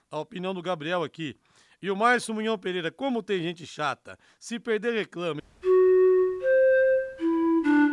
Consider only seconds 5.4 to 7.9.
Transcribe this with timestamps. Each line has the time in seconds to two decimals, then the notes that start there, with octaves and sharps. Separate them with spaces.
5.63 F#4
6.41 C5
7.19 E4
7.63 D4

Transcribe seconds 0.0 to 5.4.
A opinião do Gabriel aqui. E o Márcio Munhão Pereira, como tem gente chata. Se perder, reclama.